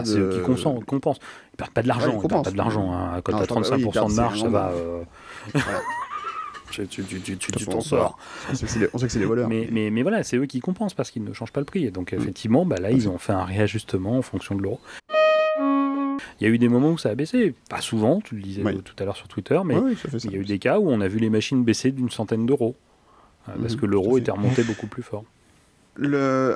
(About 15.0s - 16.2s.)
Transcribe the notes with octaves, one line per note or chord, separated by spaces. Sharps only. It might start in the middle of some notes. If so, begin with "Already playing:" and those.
D#5
C#4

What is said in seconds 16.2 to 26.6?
Il y a eu des moments où ça a baissé. Pas souvent, tu le disais tout à l'heure sur Twitter, mais Ouais, oui, il y a eu des cas où on a vu les machines baisser d'une centaine d'euros. Euh, Parce Mhm, que l'euro était remonté beaucoup plus fort. Le...